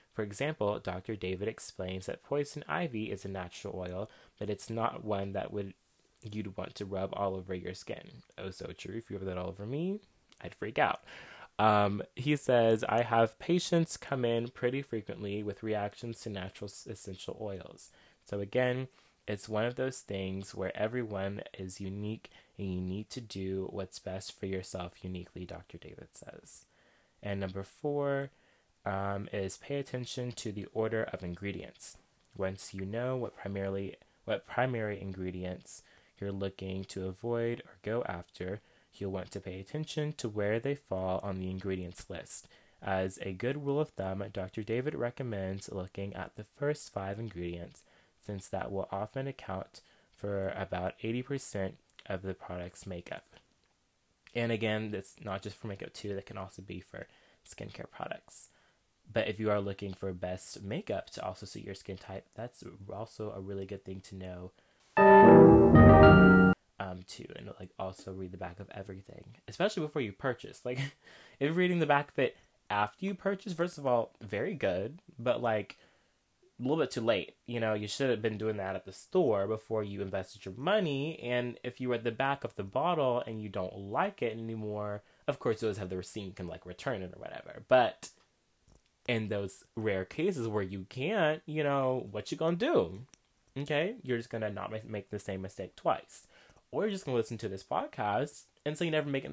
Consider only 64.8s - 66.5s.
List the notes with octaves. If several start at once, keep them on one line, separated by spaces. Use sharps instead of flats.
G3 D#5 A5
A#2 E3 G3
D#2
G1 D#2 D#3 D#5
D#4 G4
F#2 F6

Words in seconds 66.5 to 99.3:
um, too. And like also read the back of everything, especially before you purchase. Like if reading the back of it after you purchase, first of all, very good, but like a little bit too late. You know, you should have been doing that at the store before you invested your money. And if you read the back of the bottle and you don't like it anymore, of course, you always have the receipt, you can like return it or whatever. But in those rare cases where you can't, you know, what you gonna do? Okay, you're just gonna not make the same mistake twice, or you're just gonna listen to this podcast and so you never make it in